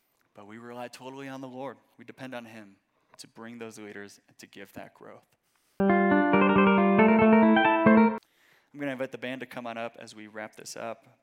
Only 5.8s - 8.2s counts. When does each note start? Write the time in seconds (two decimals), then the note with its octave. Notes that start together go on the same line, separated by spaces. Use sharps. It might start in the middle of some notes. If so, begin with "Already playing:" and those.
Already playing: G3
5.90 F4
6.11 D4
6.33 G3 A#4
6.41 C5
6.49 A#4
6.56 G3 C5
6.67 A#4
6.78 F4
6.98 A3 A4
7.08 A#4
7.19 A4
7.22 A3
7.33 A#4
7.42 E4
7.56 G5
7.65 E4 A5
7.86 A3 C5
7.97 A#4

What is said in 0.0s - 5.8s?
But we rely totally on the Lord. We depend on Him to bring those leaders and to give that growth.